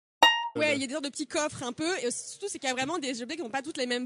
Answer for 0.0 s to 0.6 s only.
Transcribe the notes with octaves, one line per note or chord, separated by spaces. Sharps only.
A#5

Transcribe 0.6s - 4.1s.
ouais, il y a des sortes de petits coffres un peu. Et surtout, c'est qu'il y a vraiment des objets qui n'ont pas toutes les mêmes